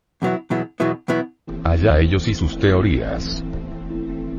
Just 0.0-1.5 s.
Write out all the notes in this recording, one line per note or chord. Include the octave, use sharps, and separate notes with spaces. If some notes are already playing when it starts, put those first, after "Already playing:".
E2 B2 F#3 B3 E4
E2 B2 F#3 B3 E4
E2 B2 F#3 B3 E4
E2 B2 F#3 B3 E4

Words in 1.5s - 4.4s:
Allá ellos y sus teorías